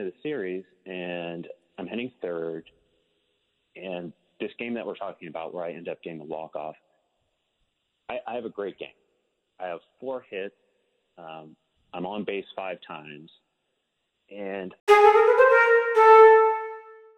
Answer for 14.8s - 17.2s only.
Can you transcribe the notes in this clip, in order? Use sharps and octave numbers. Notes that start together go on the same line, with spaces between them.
G#4
A4
A#4
B4
C5
A#4
A4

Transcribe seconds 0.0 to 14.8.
the series, and I'm hitting third, and this game that we're talking about, where I end up getting the walk off, I, I have a great game. I have four hits. Um, I'm on base five times. And